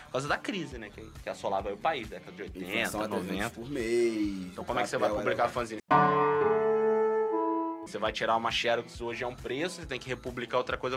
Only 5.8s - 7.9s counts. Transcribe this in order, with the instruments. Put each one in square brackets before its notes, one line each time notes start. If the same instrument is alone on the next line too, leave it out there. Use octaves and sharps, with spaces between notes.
[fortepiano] D3 [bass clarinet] F#3 [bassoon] A4 [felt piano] A#5 C6 D6
[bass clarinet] A3 [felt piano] G#4
[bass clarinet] E4